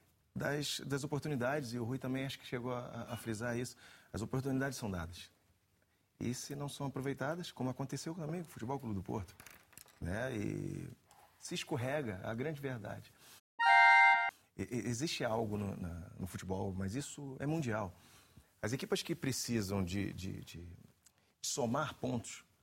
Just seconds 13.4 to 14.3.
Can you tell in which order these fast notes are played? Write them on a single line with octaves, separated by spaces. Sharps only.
A#5 F6 G5 F5